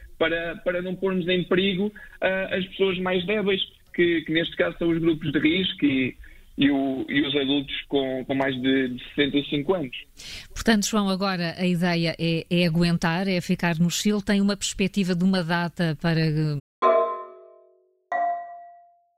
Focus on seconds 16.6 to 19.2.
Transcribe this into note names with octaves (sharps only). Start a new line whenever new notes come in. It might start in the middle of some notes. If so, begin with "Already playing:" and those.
F#4 G#4 A#4 D#5 E5
F5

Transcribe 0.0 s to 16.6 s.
para, para não pormos em perigo uh, as pessoas mais débeis, que, que, neste caso são os grupos de risco e, e, o, e os adultos com, com mais de, de 65 anos. Portanto, João, agora a ideia é, é, aguentar, é ficar no Chile. Tem uma perspectiva de uma data para